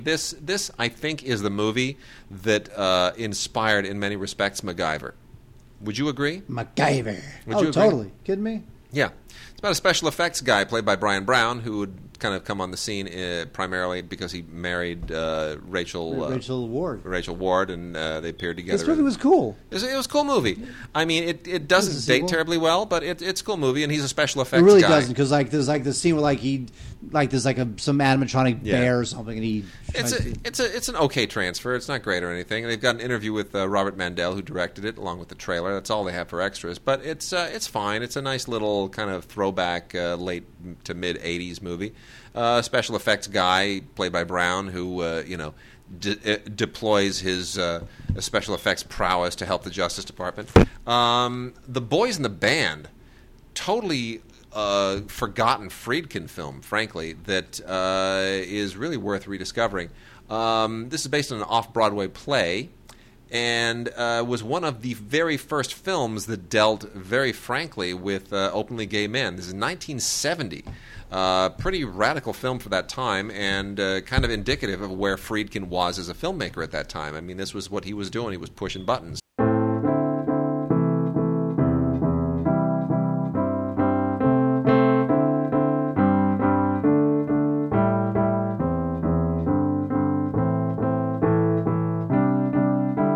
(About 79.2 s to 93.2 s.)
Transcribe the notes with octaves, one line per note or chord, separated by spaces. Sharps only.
A2 A3 C4
D3 C4 E4
D3 C4 E4
C3 E3 A3
C3 E3 A3
E2 C3 E3
E2 C3 E3
C3 E3 G3 E4
C3 E3 G3 E4
G2 G3 C4 E4
G2 G3 C4 E4
C3 A3 C4
C3 A3 C4
D3 C4 E4
D3 C4 E4
G2 G3 C4
G2 G3 C4
D3 A3 D4
D3 A3 D4
A2 G3 E4
A2 G3 E4
E2 E3 C4
E2 E3 C4
G2 D3 C4
G2 D3 C4
A2 E3 C4
A2 E3 C4
A2 E3 A3
A2 E3 A3
C3 G3 D4
C3 G3 D4
D3 G3 E4